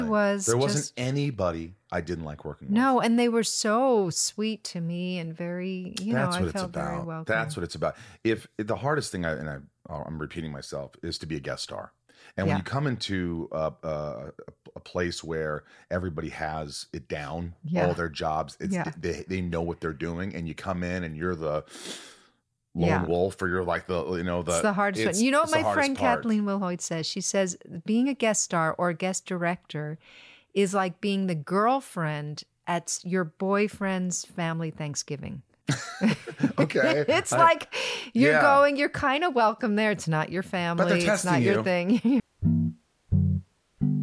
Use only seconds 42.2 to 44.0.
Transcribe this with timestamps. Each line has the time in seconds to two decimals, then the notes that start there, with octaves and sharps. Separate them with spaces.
42.42 G2 E3 A#3
43.12 F#2 D3 F#3
43.81 D3 G3 B3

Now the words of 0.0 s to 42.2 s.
was There wasn't just- anybody I didn't like working with. no, and they were so sweet to me and very, you That's know, what I it's felt very about. welcome. That's what it's about. If the hardest thing, I, and I, I'm repeating myself, is to be a guest star. And when you come into a, a, a place where everybody has it down, Yeah. all their jobs, it's, Yeah. they, they know what they're doing, and you come in and you're the lone Yeah. wolf, or you're like the you know the it's the hardest it's- one. You know what my friend part. Kathleen Wilhoite says? She says being a guest star or a guest director is like being the girlfriend at your boyfriend's family Thanksgiving. Okay, It's I- like you're Yeah. going, you're kind of welcome there. It's not your family. It's not you. your thing. You're